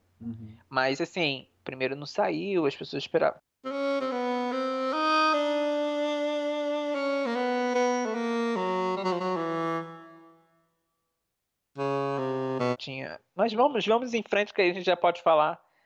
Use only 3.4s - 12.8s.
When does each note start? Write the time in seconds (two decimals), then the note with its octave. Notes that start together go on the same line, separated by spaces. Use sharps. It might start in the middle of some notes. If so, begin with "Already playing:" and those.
3.65 C4
3.71 C#4
4.01 C4
4.12 B3
4.52 C4
4.93 D#4
5.33 D4
6.94 C#4
7.26 A#3
7.35 B3
7.74 B3
8.06 A3
8.15 A#3
8.56 F#3
8.97 G3
9.04 F#3
9.12 F3
9.20 F#3
9.36 E3
11.78 C#3
12.18 C3
12.59 B2